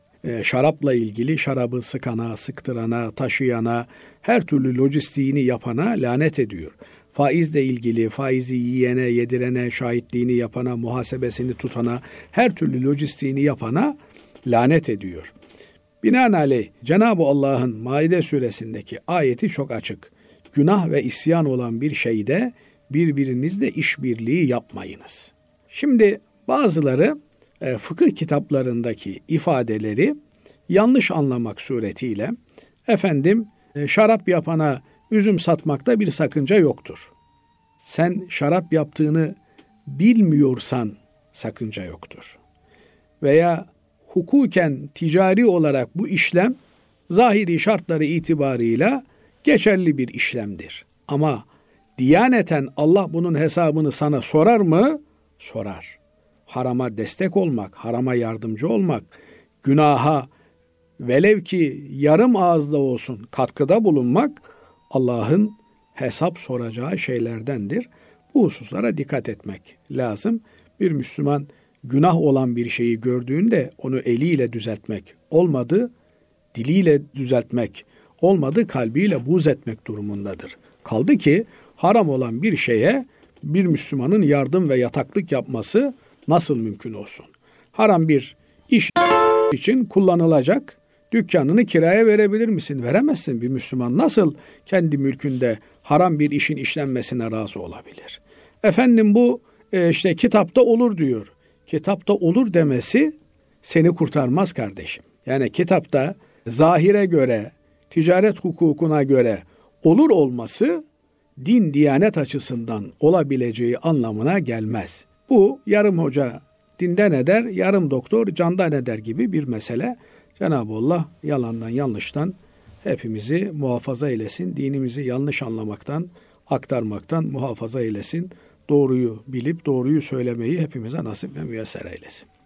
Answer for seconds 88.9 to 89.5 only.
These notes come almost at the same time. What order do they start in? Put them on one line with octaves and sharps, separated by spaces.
F4 C#5 F5 A4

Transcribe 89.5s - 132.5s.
için kullanılacak dükkanını kiraya verebilir misin? Veremezsin. Bir Müslüman nasıl kendi mülkünde haram bir işin işlenmesine razı olabilir? Efendim bu e, işte kitapta olur diyor. Kitapta olur demesi seni kurtarmaz kardeşim. Yani kitapta zahire göre, ticaret hukukuna göre olur olması din diyanet açısından olabileceği anlamına gelmez. Bu yarım hoca dinden eder, yarım doktor candan eder gibi bir mesele. Cenab-ı Allah yalandan yanlıştan hepimizi muhafaza eylesin. Dinimizi yanlış anlamaktan, aktarmaktan muhafaza eylesin. Doğruyu bilip doğruyu söylemeyi hepimize nasip ve müyesser eylesin.